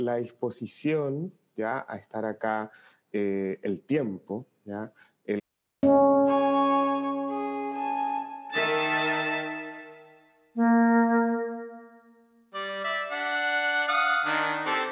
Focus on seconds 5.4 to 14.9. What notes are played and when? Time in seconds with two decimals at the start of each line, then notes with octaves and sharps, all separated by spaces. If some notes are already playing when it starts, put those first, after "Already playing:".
5.83 C#4
6.27 C#5 G#5
7.29 G#4
7.72 G#5 A5
8.52 D#3 E5 A5
10.56 A#3
12.55 G3 D5
12.84 D5 E5
13.12 D4 F#5
13.88 F5 F#5 D#6
14.26 D#3 D4
14.66 C4 G4 A4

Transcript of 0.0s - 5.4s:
la disposición ya, a estar acá, eh, el tiempo, ya, el